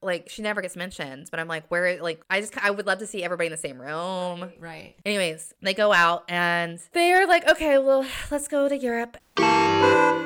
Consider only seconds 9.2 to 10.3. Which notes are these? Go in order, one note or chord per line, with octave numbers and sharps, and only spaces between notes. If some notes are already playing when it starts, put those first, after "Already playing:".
E3 A#3 G4 A5 C#6
D4 B4 C5